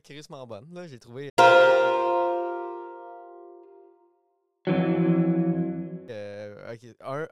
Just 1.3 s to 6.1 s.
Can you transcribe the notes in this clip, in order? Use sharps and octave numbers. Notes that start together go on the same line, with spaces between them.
F4 G4 A#4 C5
F2 E3 F#3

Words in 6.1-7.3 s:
euh, un-